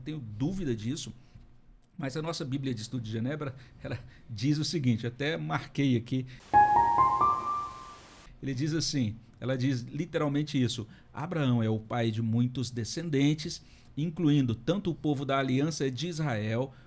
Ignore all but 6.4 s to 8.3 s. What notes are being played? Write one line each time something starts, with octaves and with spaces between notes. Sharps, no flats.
G#5
A#5
C6
D6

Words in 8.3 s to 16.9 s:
ele diz assim, ela diz literalmente isso: Abraão é o pai de muitos descendentes, incluindo tanto o povo da aliança de Israel